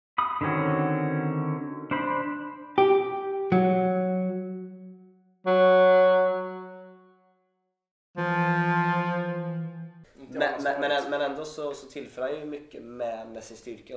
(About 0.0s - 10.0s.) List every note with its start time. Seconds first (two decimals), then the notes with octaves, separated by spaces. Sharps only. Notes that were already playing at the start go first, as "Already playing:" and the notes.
0.18 B5 D#6
0.41 D3 D#3 C4 C#4 F#4
1.91 D4 C5 B5
2.78 G4
3.52 F#3
5.46 F#3
8.18 E3 F3